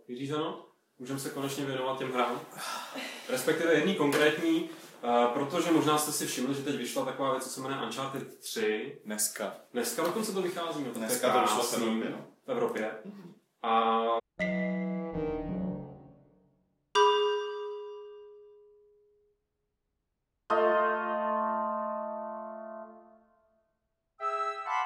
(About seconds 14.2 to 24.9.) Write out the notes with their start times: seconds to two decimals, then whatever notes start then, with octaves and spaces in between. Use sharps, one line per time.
14.39 E3 F#3 D#5 B6 C7
15.13 D#1 D#3 E3 D4
15.49 D2 C#3 F#3 C#4
16.95 G#4 B5 D6 G6
20.50 A3 F4 D#5
24.20 G#4 E5 G5 E6
24.66 F5 F#5 A5 B5 C6 D6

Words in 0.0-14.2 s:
Vyřízeno? Můžeme se konečně věnovat těm hrám. Respektive jedný konkrétní, uh, protože možná jste si všimli, že teď vyšla taková věc, co se jmenuje Uncharted 3. Dneska. Dneska dokonce to vychází. No, Dneska to vyšlo v Evropě, no. v Evropě. A